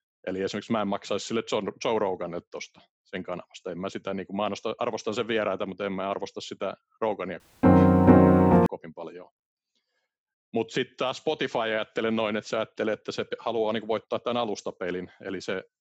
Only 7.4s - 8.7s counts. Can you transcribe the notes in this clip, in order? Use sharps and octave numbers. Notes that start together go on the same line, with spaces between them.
F#2 D#3 F#3 C4
F#2 D#3 F#3 C4
F3 A#3